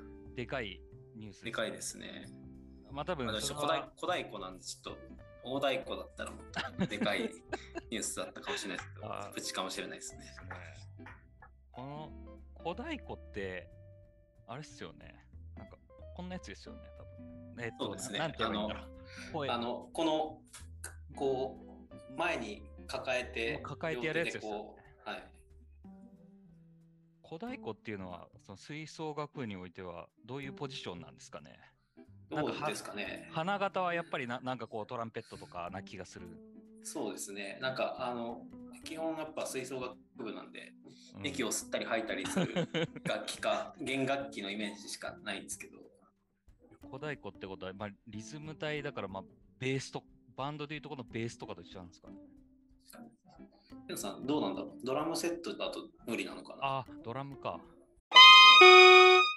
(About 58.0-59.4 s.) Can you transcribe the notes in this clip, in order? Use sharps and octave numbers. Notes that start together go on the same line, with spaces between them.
C6 D#6
F#4